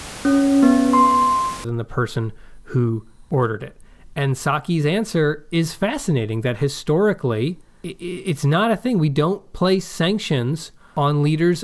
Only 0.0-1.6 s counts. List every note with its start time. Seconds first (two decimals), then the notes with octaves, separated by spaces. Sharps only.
0.25 C#4
0.63 B3
0.93 C6